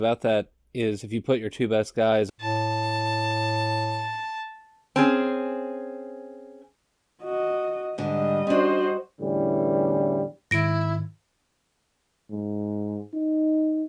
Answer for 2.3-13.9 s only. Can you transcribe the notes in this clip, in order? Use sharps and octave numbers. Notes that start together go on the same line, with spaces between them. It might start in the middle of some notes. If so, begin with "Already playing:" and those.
A2 A5
C4 C#4 G#4
F#4 D#5
G#2 D3 G3 D#5
C#4 D4 F#4 C5
E2 A2 D3 E3 G3 C#4
G#2 D#3 E4 A#6 D7
G#2
D#4